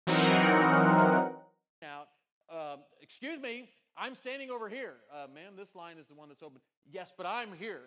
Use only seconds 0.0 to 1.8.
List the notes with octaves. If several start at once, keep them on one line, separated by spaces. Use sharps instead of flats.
E3 F#3 C4 D#4 A#4 F#5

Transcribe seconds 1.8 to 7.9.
out, um, excuse me, I'm standing over here. Uh, ma'am, this line is the one that's open. Yes, but I'm here.